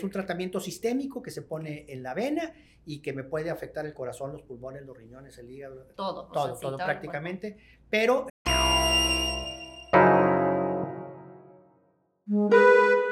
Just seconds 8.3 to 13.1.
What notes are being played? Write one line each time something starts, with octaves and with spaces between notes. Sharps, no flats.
C2 E4 F4 F7
F#2 C#3 F3 F#3 D#4 E4
G#3
G#4 A#4 B4